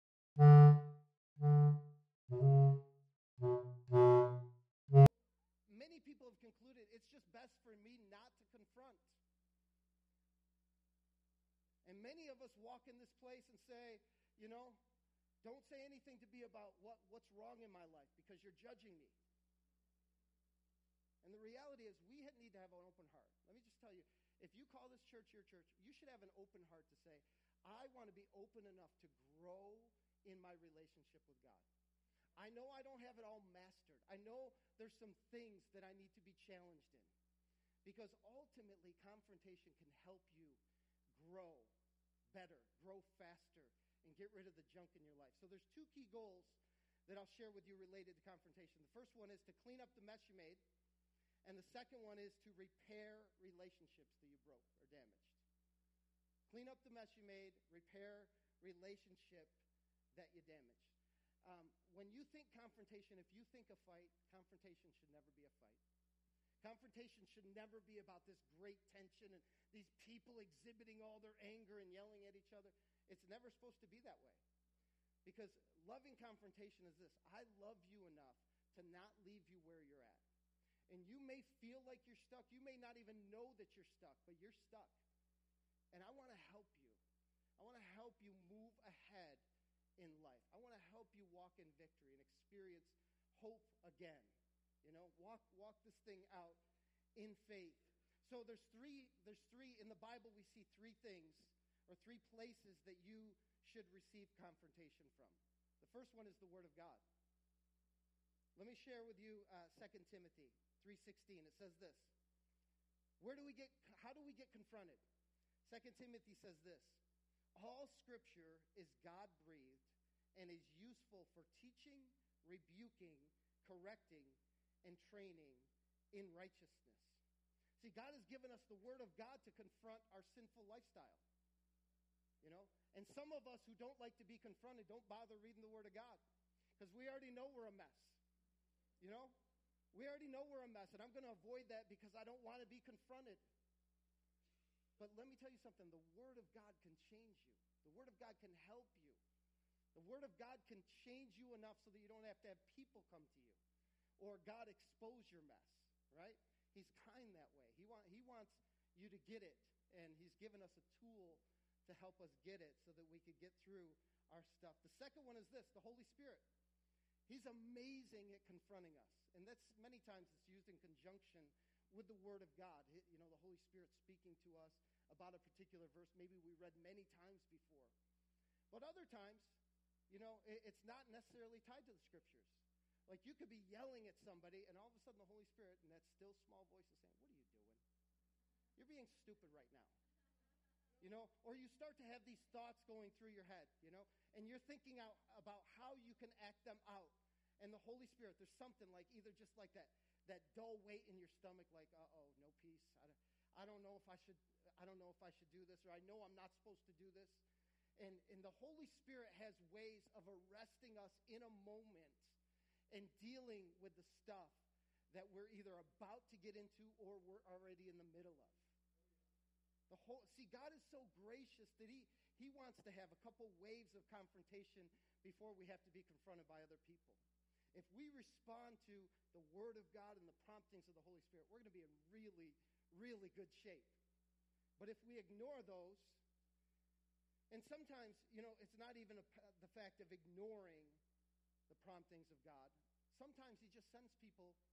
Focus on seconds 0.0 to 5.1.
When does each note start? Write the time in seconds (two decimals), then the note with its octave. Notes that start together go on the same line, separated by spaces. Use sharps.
0.39 D3
1.39 D3
2.31 B2
2.40 C#3
3.40 B2
3.90 B2
4.91 C#3